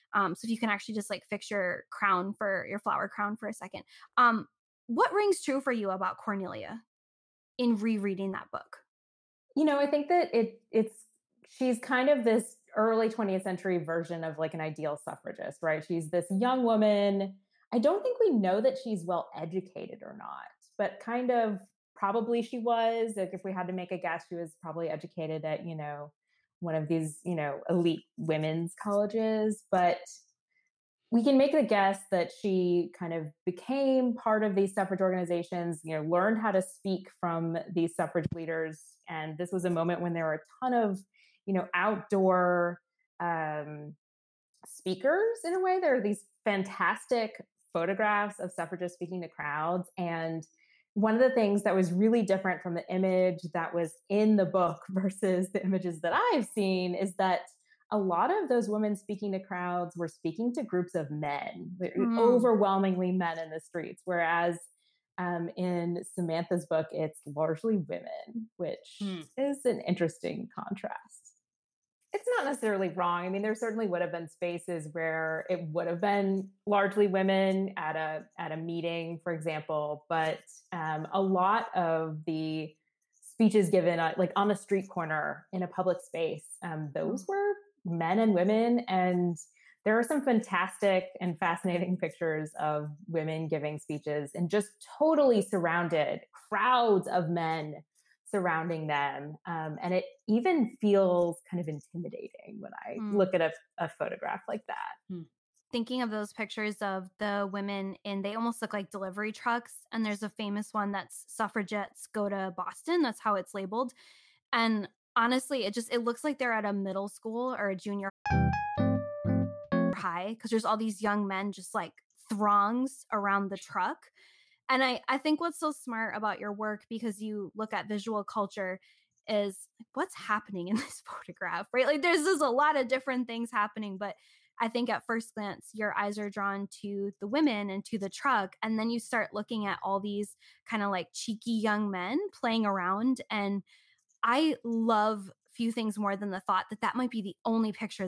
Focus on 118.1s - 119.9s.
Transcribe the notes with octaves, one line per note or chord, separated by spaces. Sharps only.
G#5
E2 C3 E3 G3 G5
G#5
G#2 F3 A3 C4 D5
G#2 F3 A3 C4
F3 A3 C4 C#5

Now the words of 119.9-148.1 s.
high because there's all these young men just like throngs around the truck. And I I think what's so smart about your work because you look at visual culture is what's happening in this photograph, right? Like there's just a lot of different things happening, but I think at first glance, your eyes are drawn to the women and to the truck. And then you start looking at all these kind of like cheeky young men playing around. And I love few things more than the thought that that might be the only picture